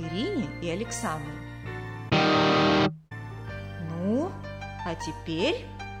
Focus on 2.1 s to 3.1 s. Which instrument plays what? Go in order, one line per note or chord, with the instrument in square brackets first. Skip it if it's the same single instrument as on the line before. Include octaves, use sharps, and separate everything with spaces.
[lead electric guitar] D#3 G3